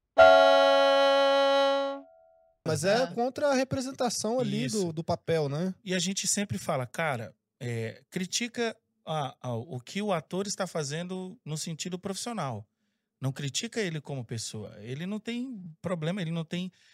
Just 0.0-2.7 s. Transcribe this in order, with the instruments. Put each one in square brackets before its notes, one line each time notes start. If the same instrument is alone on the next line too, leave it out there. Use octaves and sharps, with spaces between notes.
[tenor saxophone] C#4 [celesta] E5 F#5 F6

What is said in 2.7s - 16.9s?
Mas é Ah. contra a representação ali Isso. do, do papel, né? E a gente sempre fala, cara, é, critica a- a- o que o ator está fazendo no sentido profissional. Não critica ele como pessoa. Ele não tem problema, ele não tem